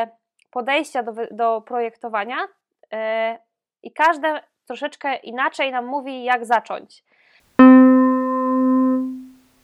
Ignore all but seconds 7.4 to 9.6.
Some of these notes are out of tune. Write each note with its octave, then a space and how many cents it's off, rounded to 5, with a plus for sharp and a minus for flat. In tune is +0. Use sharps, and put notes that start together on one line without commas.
C4 -25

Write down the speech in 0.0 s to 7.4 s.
podejścia do, do projektowania i każde troszeczkę inaczej nam mówi, jak zacząć.